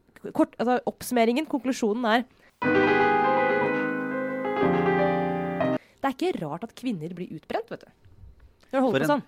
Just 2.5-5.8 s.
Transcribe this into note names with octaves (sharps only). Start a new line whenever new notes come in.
G#2 D#3 B3 D#4 B4
G4
B4
G#4
G#4
C5
B4
G#4
D#3 G#3 C4 D#4 B4
C5
C5
G#4
G#4
F2 D3 F3 G4
G#4
G4
D5
C3 D#3 D#5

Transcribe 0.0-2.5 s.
kort, altså oppsummeringen, konklusjonen er